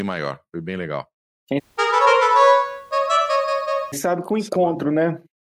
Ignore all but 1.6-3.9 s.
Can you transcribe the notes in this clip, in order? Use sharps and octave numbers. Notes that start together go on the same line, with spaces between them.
G#4 A#4
A4 B4
C#5
A#4 C5
A4 B4
B4 C#5
C#5 D#5
D5 E5
C#5 D#5
C#5 D#5
C#5 D#5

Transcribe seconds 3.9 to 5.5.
sabe com o encontro, né?